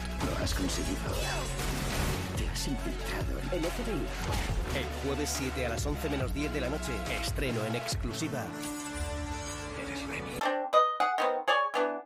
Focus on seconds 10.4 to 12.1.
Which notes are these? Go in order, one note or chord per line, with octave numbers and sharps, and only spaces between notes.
C4 D4 A4
B4 D#5
G#4 F#5
D#3 B3 C4
G#4 C#5 D5 G#5
E3 B3 D4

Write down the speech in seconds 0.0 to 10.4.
Lo has conseguido. Te has infiltrado en el FBI. El jueves 7 a las 11 menos 10 de la noche, estreno en exclusiva. Eres Remy.